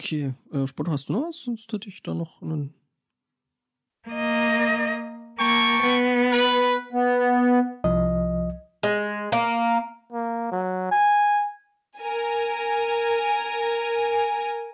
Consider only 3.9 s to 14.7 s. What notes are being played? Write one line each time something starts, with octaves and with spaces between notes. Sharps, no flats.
A#3 D#5
A#3 G5 A5 C#6
B3
B4
B3
C2 F3 D#5
G#3
A#3
A#3
F#3
G#5
A#4 G#5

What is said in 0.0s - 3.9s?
okay. Äh, Sport, hast du noch was? Sonst hätte ich da noch einen